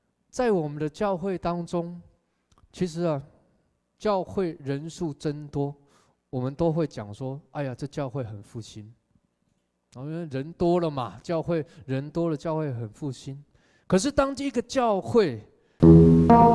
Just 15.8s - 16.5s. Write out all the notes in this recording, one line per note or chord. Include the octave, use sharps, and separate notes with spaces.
E2
A#3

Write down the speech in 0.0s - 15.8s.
在我们的教会当中，其实啊，教会人数增多，我们都会讲说，哎呀，这教会很复兴。因为人多了嘛，教会人多了，教会很复兴。可是当这个教会